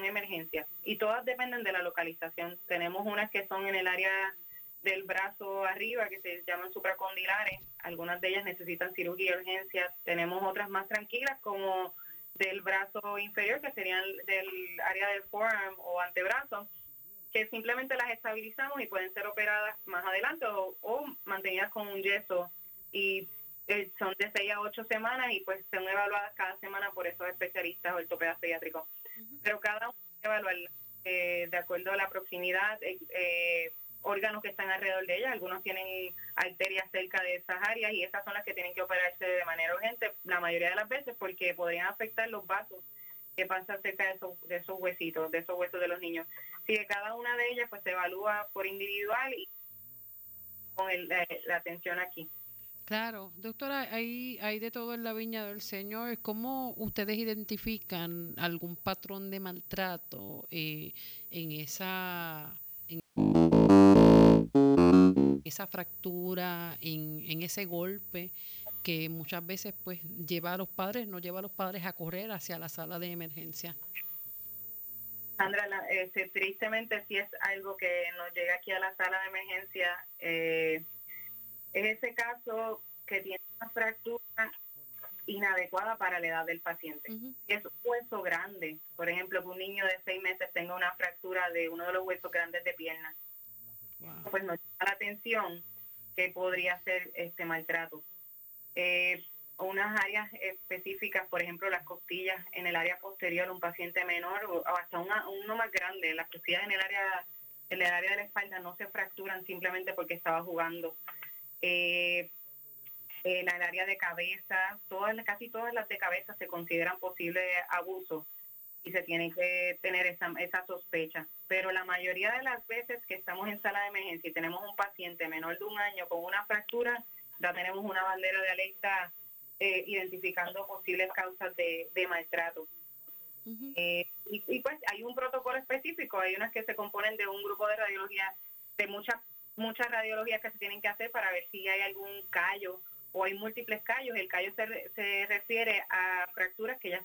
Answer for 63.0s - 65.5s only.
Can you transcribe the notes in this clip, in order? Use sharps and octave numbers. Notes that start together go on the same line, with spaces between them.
G#1
E2
A1
G2
A1
C#3
F2
F#2
C#2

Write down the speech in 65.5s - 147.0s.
esa fractura, en, en ese golpe que muchas veces pues lleva a los padres, no lleva a los padres a correr hacia la sala de emergencia. Sandra, este, tristemente sí es algo que nos llega aquí a la sala de emergencia. Eh, es ese caso que tiene una fractura inadecuada para la edad del paciente. Es un hueso grande, por ejemplo, que un niño de seis meses tenga una fractura de uno de los huesos grandes de pierna pues nos llama la atención que podría ser este maltrato. Eh, unas áreas específicas, por ejemplo, las costillas en el área posterior, un paciente menor o hasta uno más grande, las costillas en el área en el área de la espalda no se fracturan simplemente porque estaba jugando. Eh, en el área de cabeza, todas, casi todas las de cabeza se consideran posible abuso y se tiene que tener esa, esa sospecha. Pero la mayoría de las veces que estamos en sala de emergencia y tenemos un paciente menor de un año con una fractura, ya tenemos una bandera de alerta eh, identificando posibles causas de, maltrato. Eh, y, pues hay un protocolo específico, hay unas que se componen de un grupo de radiología, de muchas muchas radiologías que se tienen que hacer para ver si hay algún callo o hay múltiples callos. El callo se, se refiere a fracturas que ya